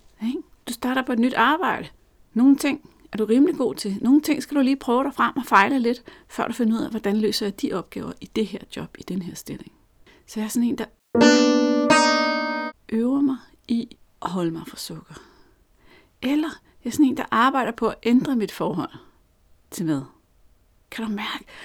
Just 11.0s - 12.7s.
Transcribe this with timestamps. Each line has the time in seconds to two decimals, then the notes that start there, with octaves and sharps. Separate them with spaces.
11.15 A#3
11.21 B3 D4
11.90 D#4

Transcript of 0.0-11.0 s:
Du starter på et nyt arbejde. Nogle ting er du rimelig god til. Nogle ting skal du lige prøve dig frem og fejle lidt, før du finder ud af, hvordan løser jeg de opgaver i det her job, i den her stilling. Så jeg er sådan en, der